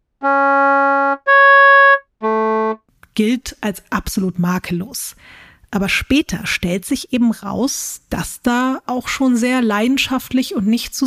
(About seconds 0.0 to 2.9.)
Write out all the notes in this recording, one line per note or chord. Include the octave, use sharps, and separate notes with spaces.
C#4
C#5
A3